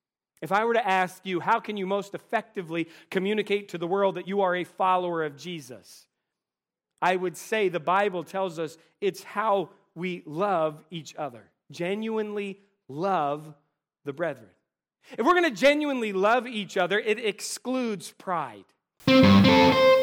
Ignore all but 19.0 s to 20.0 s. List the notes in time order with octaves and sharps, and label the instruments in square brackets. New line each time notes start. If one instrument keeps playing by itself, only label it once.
[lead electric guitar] C4
G2
C4 A4
C5